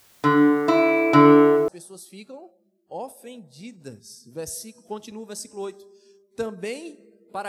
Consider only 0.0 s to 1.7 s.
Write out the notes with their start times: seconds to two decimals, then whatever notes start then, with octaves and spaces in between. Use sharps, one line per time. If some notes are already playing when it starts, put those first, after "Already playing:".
0.24 D3
0.68 E4
1.13 D3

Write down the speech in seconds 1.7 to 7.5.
pessoas ficam ofendidas. Versículo, continua o versículo 8. Também para